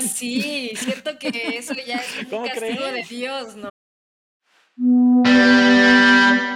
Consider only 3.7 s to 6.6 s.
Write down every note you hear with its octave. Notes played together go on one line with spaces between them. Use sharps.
B3
G3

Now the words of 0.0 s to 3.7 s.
Sí, siento que eso ya es un castigo de Dios, ¿no?